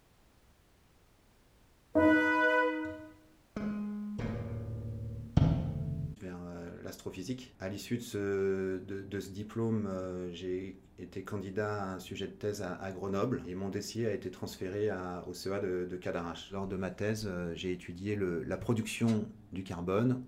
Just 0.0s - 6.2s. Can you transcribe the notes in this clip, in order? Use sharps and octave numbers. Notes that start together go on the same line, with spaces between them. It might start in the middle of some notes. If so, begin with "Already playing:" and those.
D#4 B4
G#3
D1 F#2 A#2 A#3
F#1 D#2 C3 A3